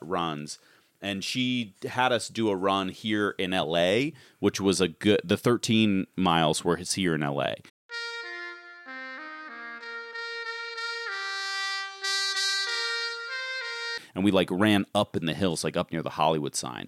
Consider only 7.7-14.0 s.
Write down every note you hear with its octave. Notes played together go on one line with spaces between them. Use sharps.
A#4
F4
C4
D#4
A#3
A#4
A#4
A#4
A#4
G4
G4
G4
A#4
C5
A#4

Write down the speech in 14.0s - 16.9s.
and we like ran up in the hills, like up near the Hollywood sign.